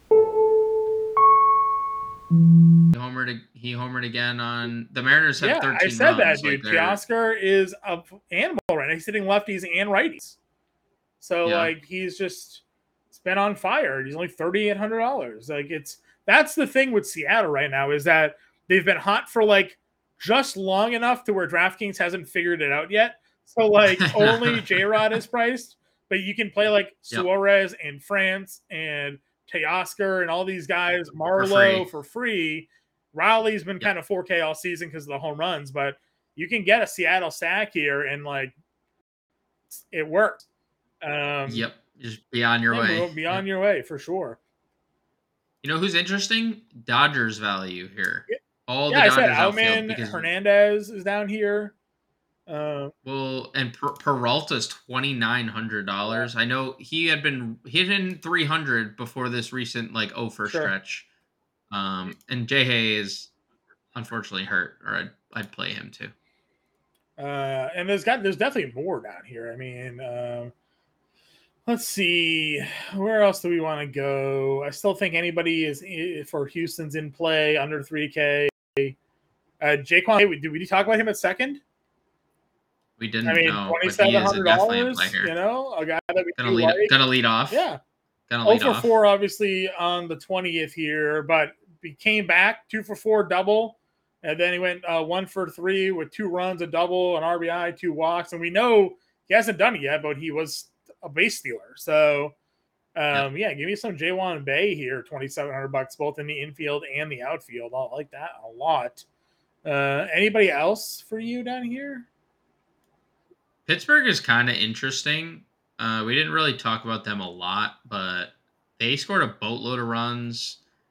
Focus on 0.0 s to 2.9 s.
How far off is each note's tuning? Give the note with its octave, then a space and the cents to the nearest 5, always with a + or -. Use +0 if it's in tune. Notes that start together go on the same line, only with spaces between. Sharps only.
A4 -10
C#6 -15
E3 +15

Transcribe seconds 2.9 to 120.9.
homered. He homered again on the Mariners. Have yeah, 13 I said that, dude. Like Teoscar is a animal right now. He's hitting lefties and righties. So yeah. like he's just it's been on fire. He's only thirty eight hundred dollars. Like it's that's the thing with Seattle right now is that they've been hot for like just long enough to where DraftKings hasn't figured it out yet. So like only J Rod is priced, but you can play like Suarez yep. and France and Teoscar and all these guys, Marlowe for free. For free. Riley's been yep. kind of 4K all season because of the home runs, but you can get a Seattle stack here and like it works. Um, yep, just be on your yeah, way. Be on yep. your way for sure. You know who's interesting? Dodgers value here. All yeah, the Dodgers I said Outman because... Hernandez is down here. Uh, well, and per- Peralta's twenty nine hundred dollars. I know he had been hitting three hundred before this recent like for sure. stretch. Um, and Jay is unfortunately hurt, or I'd I'd play him too. Uh, and there's got there's definitely more down here. I mean, uh, let's see, where else do we want to go? I still think anybody is for Houston's in play under three K. Uh, Ji-hwan, did we talk about him at second? We didn't. I mean, twenty seven hundred dollars. You know, a guy that we gonna lead, like. gonna lead off. Yeah, gonna lead for off. four, obviously on the twentieth here, but he came back two for four double, and then he went uh, one for three with two runs, a double, an RBI, two walks, and we know he hasn't done it yet, but he was a base stealer. So, um, yeah, give me some Ji-hwan Bae here, twenty seven hundred bucks, both in the infield and the outfield. I like that a lot. Uh, anybody else for you down here? Pittsburgh is kind of interesting. Uh, we didn't really talk about them a lot, but they scored a boatload of runs,